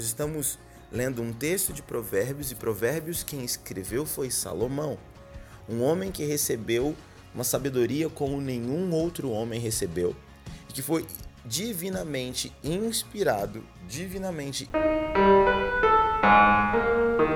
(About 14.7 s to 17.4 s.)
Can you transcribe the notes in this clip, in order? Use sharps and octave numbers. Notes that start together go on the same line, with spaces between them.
D#4
G3
B4
A4
G#2
A#3
D#3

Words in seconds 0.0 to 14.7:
estamos lendo um texto de Provérbios e Provérbios quem escreveu foi Salomão, um homem que recebeu uma sabedoria como nenhum outro homem recebeu e que foi divinamente inspirado, divinamente